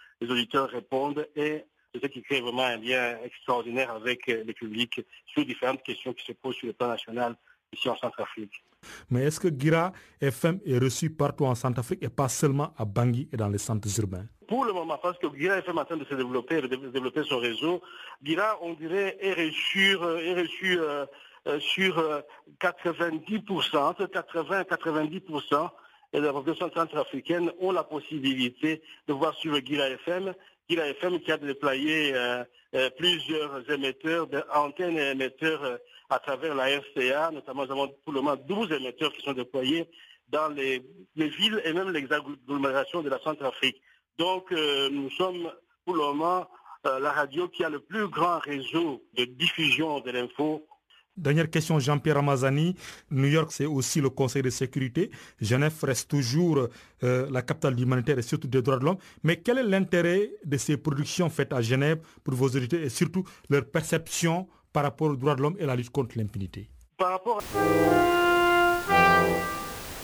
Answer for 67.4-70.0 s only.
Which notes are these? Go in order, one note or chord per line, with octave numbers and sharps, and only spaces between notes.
G#2 E3 G4
F4
F2 E3 G4